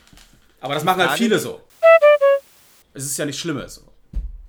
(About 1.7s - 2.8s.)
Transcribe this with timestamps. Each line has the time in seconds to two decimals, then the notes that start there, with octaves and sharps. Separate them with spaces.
1.83 E5
2.02 D5
2.21 C#5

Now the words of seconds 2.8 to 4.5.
Es ist ja nichts Schlimmes. So.